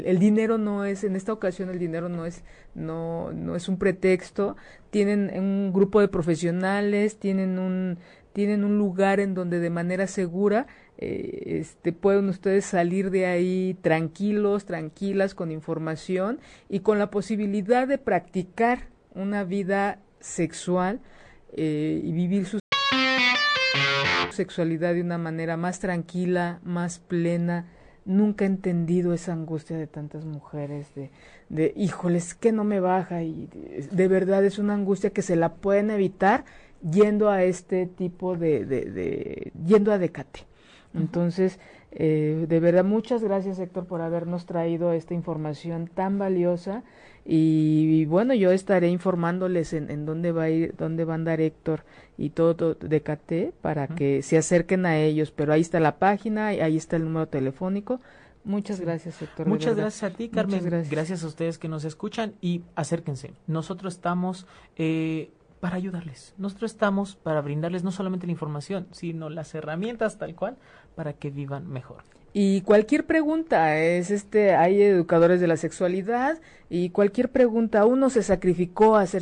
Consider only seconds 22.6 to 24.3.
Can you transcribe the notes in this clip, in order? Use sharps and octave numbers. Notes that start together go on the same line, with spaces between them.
C#5
C4
B3
D5
C5
C#3
F2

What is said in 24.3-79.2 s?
sexualidad de una manera más tranquila, más plena. Nunca he entendido esa angustia de tantas mujeres de, de híjoles, que no me baja y de, verdad es una angustia que se la pueden evitar yendo a este tipo de, de, de yendo a Decate. Entonces, eh, de verdad, muchas gracias Héctor por habernos traído esta información tan valiosa y, bueno, yo estaré informándoles en, en, dónde va a ir, dónde va a andar Héctor y todo, de KT para que se acerquen a ellos. Pero ahí está la página, y ahí está el número telefónico. Muchas gracias, Héctor. Muchas gracias a ti, Carmen. Gracias. gracias. a ustedes que nos escuchan y acérquense. Nosotros estamos eh, para ayudarles. Nosotros estamos para brindarles no solamente la información, sino las herramientas tal cual para que vivan mejor. Y cualquier pregunta, es este, hay educadores de la sexualidad y cualquier pregunta, uno se sacrificó a ser